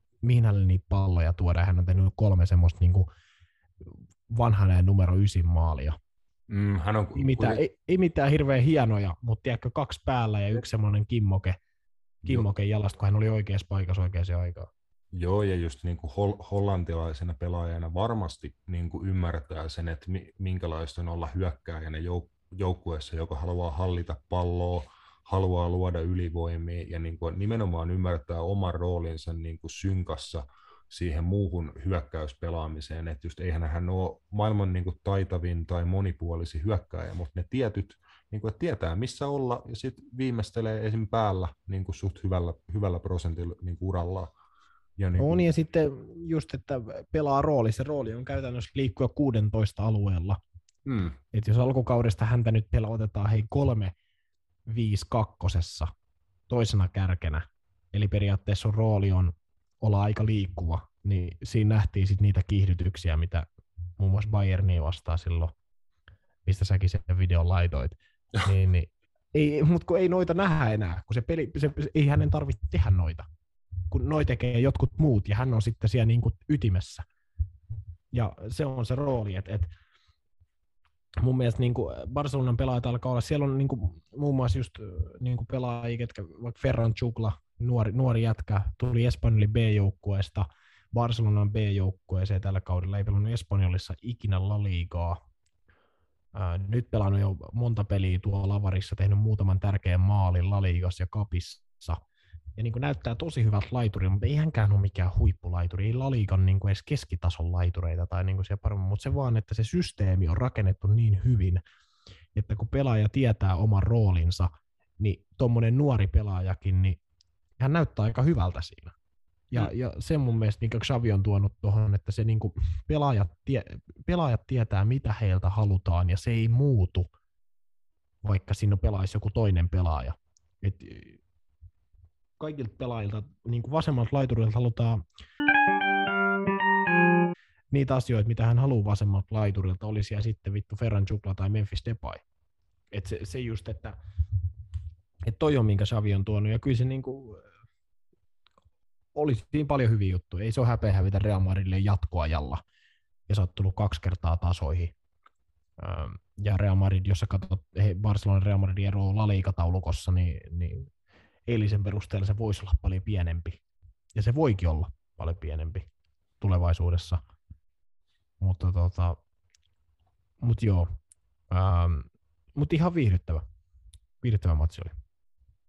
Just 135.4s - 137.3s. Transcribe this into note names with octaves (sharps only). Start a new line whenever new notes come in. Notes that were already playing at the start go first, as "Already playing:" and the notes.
Already playing: D4
G5
G#5
G3
G5
G3 F5
G3
A#5
F3 G#5